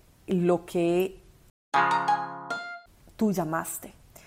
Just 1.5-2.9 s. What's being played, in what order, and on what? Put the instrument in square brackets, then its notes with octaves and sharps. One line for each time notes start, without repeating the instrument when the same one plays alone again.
[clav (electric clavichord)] C#3 F3 G#3 [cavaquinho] G#5
[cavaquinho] A#5
G#5
F5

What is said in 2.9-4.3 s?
tú llamaste.